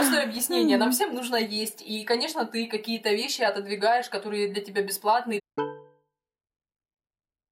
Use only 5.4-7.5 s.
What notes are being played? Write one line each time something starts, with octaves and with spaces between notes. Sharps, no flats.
D3 A4 B4 G6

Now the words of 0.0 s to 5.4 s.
простое объяснение. Нам всем нужно есть. И, конечно, ты какие-то вещи отодвигаешь, которые для тебя бесплатные.